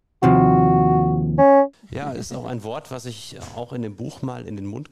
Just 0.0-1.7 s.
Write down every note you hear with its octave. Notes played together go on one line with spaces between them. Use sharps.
D#2 C3 F3 F#4
C#4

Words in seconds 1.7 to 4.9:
Ja, ist auch ein Wort, was ich auch in dem Buch mal in den Mund